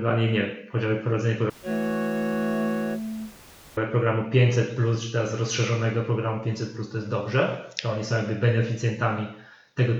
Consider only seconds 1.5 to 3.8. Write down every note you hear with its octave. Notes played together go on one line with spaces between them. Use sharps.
E3 A3 F#4 C#5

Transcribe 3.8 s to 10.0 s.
programu 500, czy teraz rozszerzonego programu 500, to jest dobrze, to oni są jakby beneficjentami tego